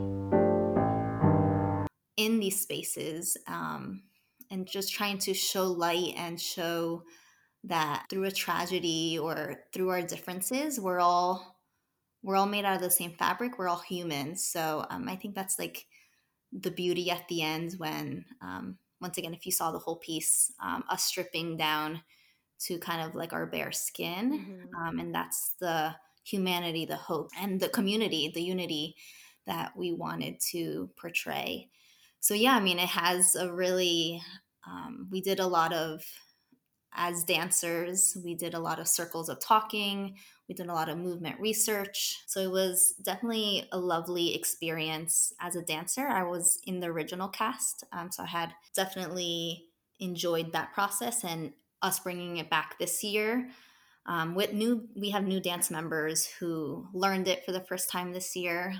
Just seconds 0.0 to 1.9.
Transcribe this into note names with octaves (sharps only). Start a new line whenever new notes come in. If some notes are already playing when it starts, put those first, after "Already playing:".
Already playing: G2
F3 A3 D4 G4
A1
G2 D#3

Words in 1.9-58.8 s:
in these spaces um, and just trying to show light and show that through a tragedy or through our differences we're all we're all made out of the same fabric we're all humans so um, i think that's like the beauty at the end when um, once again if you saw the whole piece um, us stripping down to kind of like our bare skin mm-hmm. Um, and that's the humanity the hope and the community the unity that we wanted to portray. So, yeah, I mean, it has a really, um, we did a lot of, as dancers, we did a lot of circles of talking, we did a lot of movement research. So, it was definitely a lovely experience as a dancer. I was in the original cast, um, so I had definitely enjoyed that process and us bringing it back this year um, with new we have new dance members who learned it for the first time this year.